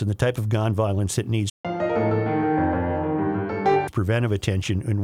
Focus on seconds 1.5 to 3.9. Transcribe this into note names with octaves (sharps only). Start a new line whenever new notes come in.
F3 F5
F3 D#5
A#4
A2 A4
A2 A4
D#3
D#3
F2
F2
D#3
D#3
G2
G2
G2 A4
D3 G4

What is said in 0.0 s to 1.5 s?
and the type of gun violence that needs